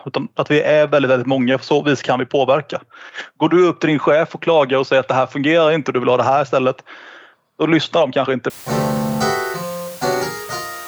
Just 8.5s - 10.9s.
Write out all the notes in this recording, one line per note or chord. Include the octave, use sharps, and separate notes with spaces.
D2 G2 C3 F3 G3 A3
F#4 G4 A4 B4 D#5 E5
F3
C3 F#3 B3 C#4 D4
G#4 A#4
F4 A#4 D#5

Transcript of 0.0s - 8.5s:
Utan att vi är väldigt, väldigt många. På så vis kan vi påverka. Går du upp till din chef och klagar och säger att det här fungerar inte och du vill ha det här istället. Då lyssnar de kanske inte.